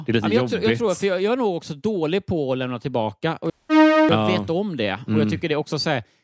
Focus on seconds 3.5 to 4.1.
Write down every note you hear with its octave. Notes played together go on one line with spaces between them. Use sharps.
D#4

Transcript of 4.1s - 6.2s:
jag Ja. vet om det. Och Mm. jag tycker det också så här,